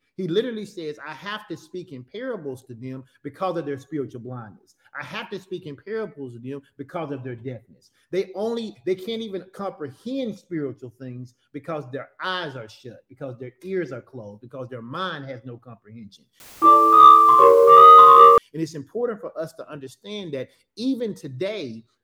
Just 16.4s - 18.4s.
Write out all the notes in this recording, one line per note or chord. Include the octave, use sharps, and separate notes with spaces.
E4 A4 D5 D6
D#6
D6
C6
G4 A#4 C#5 C#6
D6
D#6
C6
C#6
G4 A#4 C#5 D6